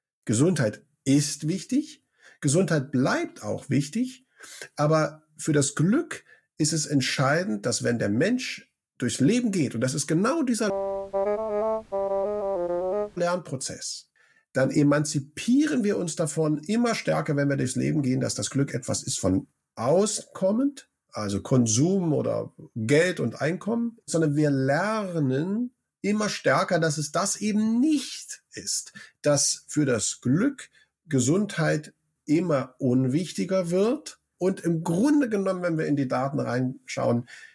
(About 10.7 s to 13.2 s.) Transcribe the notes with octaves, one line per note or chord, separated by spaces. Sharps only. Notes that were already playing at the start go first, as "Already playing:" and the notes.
Already playing: G3
G3
G#3
A3
G#3
A3
G3
G3
G#3
G3
F3
F3
F#3
G#3